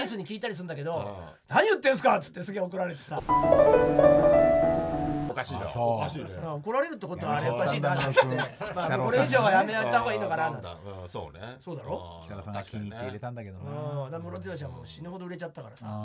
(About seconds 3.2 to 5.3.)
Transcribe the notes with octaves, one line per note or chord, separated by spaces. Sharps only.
D3 B5
E2 E5
C#5
E2 D5
A4
D3 B4
D3
C#5
E2 D5
E2 D5
D3 E5
D3
E2
E2
D3
D3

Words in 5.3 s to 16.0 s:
おかしいなそう。おかしいね。うん怒られるってことはあれおかしいなって。まあこれ以上はやめた方がいいのかななんて。だうんそうね。そうだろ？ん。北川さんが気に入って入れたんだけどな。うん。だから室剛はもう死ぬほど売れちゃったからさ。